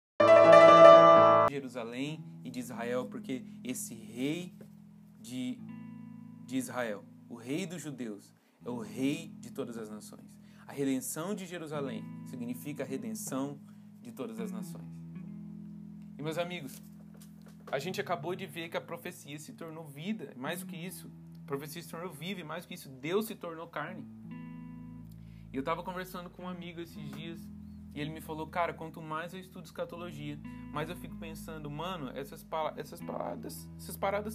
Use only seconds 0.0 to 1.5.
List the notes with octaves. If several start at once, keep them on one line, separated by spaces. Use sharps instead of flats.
A2 D5
E5
D5
E3 E5
D5
E5
E3 D5
E5
D5
E3
A2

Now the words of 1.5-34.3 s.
Jerusalém e de Israel, porque esse rei de, de Israel, o rei dos judeus, é o rei de todas as nações. A redenção de Jerusalém significa a redenção de todas as nações. E meus amigos, a gente acabou de ver que a profecia se tornou vida, mais do que isso, a profecia se tornou viva, e mais do que isso, Deus se tornou carne. E eu estava conversando com um amigo esses dias, e ele me falou, cara, quanto mais eu estudo escatologia, mais eu fico pensando, mano, essas, essas paradas, essas paradas